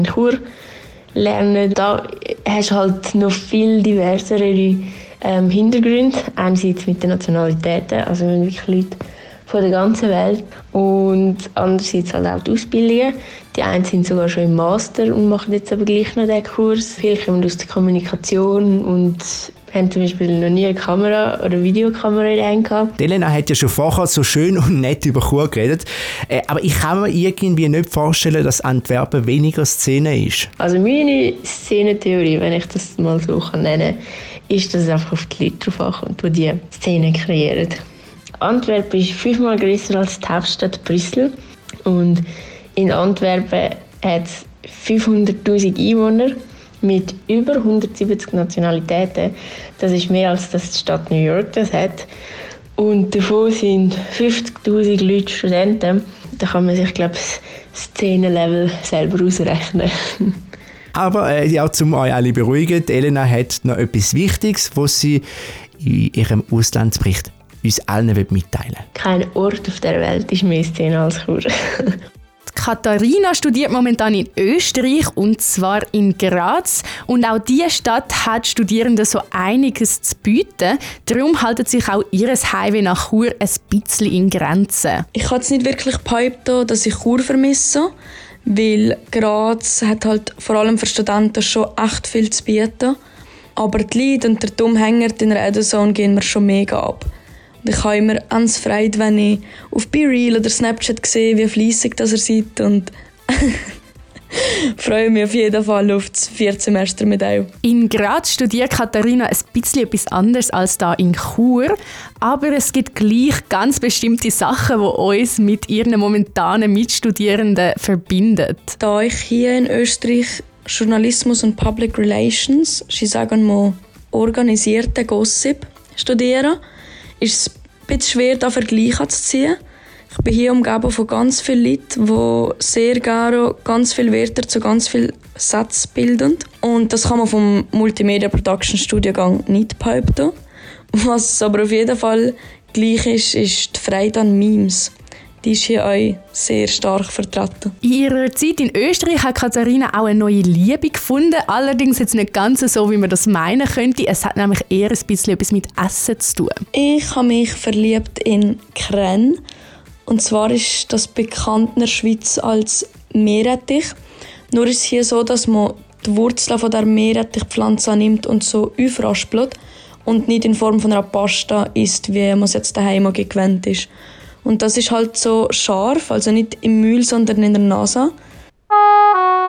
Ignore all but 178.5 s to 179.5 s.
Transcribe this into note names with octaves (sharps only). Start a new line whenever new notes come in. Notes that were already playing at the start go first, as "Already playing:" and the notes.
G#4
F#4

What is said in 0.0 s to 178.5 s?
Chur lernen. Da hast du halt noch viel diversere ähm, Hintergründe, einerseits mit den Nationalitäten, also wirklich Leute von der ganzen Welt und andererseits halt auch die Ausbildungen. Die einen sind sogar schon im Master und machen jetzt aber gleich noch den Kurs. Viele kommen aus der Kommunikation und haben zum Beispiel noch nie eine Kamera oder Videokamera in der gehabt. Elena hat ja schon vorher so schön und nett über Chur geredet, äh, aber ich kann mir irgendwie nicht vorstellen, dass Antwerpen weniger Szene ist. Also meine Szenentheorie, wenn ich das mal so nennen kann, ist, dass es einfach auf die Leute drauf ankommt, die die Szene kreieren. Antwerpen ist fünfmal größer als die Hauptstadt Brüssel und in Antwerpen hat es 500.000 Einwohner mit über 170 Nationalitäten. Das ist mehr als das die Stadt New York das hat. Und davon sind 50.000 Leute Studenten. Da kann man sich, glaube ich, das Szenenlevel selber ausrechnen. Aber äh, ja, zum euch alle beruhigen, Elena hat noch etwas Wichtiges, was sie in ihrem Auslandsbericht uns allen mitteilen Kein Ort auf der Welt ist mehr Szene als Chur. Katharina studiert momentan in Österreich und zwar in Graz. Und auch diese Stadt hat Studierenden so einiges zu bieten. Darum haltet sich auch ihr Heimweh nach Chur ein bisschen in Grenzen. Ich kann es nicht wirklich behaupten, dass ich Chur vermisse, weil Graz hat halt vor allem für Studenten schon echt viel zu bieten. Aber die Lied und der Dummhänger in der Edison gehen mir schon mega ab. Ich habe immer ganz Freude, wenn ich auf BeReal oder Snapchat sehe, wie fleissig das ihr seid und freue mich auf jeden Fall auf das vierte Semester mit euch. In Graz studiert Katharina ein bisschen etwas anderes als da in Chur, aber es gibt gleich ganz bestimmte Sachen, die uns mit ihren momentanen Mitstudierenden verbindet. Da ich hier in Österreich Journalismus und Public Relations, sie sagen mal organisierte Gossip, studiere, ist es ein bisschen schwer, da Vergleiche zu ziehen. Ich bin hier umgeben von ganz vielen Leuten, die sehr gerne ganz viele Wörter zu ganz vielen Sätzen bilden. Und das kann man vom Multimedia Production Studiengang nicht behaupten. Was aber auf jeden Fall gleich ist, ist die Freude an Memes die ist hier auch sehr stark vertreten. In ihrer Zeit in Österreich hat Katharina auch eine neue Liebe gefunden. Allerdings jetzt nicht ganz so, wie man das meinen könnte. Es hat nämlich eher ein bisschen etwas mit Essen zu tun. Ich habe mich verliebt in Kren. Und zwar ist das bekannt in der Schweiz als Meerrettich. Nur ist es hier so, dass man die Wurzeln von der Meerrettichpflanze nimmt und so aufraspelt und nicht in Form von einer Pasta isst, wie man es jetzt daheim gewöhnt ist. Und das ist halt so scharf, also nicht im Müll, sondern in der Nase.